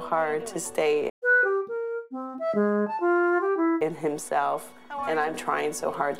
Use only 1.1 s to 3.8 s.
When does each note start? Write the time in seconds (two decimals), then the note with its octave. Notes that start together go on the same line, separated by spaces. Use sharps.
1.23 B4
1.44 G4
1.68 A#4
2.11 C4
2.39 E5
2.55 G#3
2.88 A5
3.00 F4
3.41 G4
3.57 E4